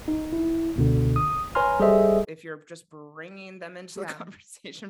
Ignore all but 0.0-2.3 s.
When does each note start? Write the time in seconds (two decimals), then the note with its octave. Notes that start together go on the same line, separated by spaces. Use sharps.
0.08 D#4
0.33 E4
0.76 C#2 B2 D3
1.16 D#6
1.55 B4 C#5 G#5 A#5 C6 F6
1.80 G3 G#4 A4 C5 D#5 E5